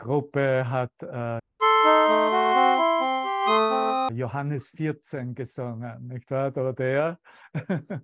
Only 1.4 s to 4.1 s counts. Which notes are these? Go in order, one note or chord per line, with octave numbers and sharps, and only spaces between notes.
A4 C6
D#4
A3
F#4
C4
E4
C4
G4
A3 D#6
C4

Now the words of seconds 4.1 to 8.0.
Johannes 14 gesungen, nicht wahr, Dorothea?